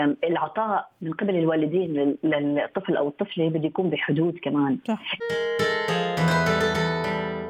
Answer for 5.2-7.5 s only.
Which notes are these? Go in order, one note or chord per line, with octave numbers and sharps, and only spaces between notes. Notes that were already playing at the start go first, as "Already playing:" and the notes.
Already playing: A#4
G#3
G#3 A4
F3 G#4
E2 B4
B4 C5
G3 A4
A4
E2 A4
G3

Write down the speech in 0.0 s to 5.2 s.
العطاء من قبل الوالدين للطفل أو الطفلة بده يكون بحدود كمان صح.